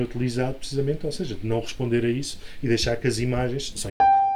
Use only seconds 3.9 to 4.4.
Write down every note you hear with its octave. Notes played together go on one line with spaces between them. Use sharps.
G5